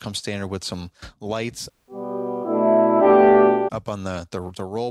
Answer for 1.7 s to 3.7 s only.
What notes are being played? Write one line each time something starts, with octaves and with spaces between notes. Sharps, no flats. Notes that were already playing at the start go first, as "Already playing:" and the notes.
B2 G3 B3 G4
B2 A3 D4 E4
B2 A3 D4 G4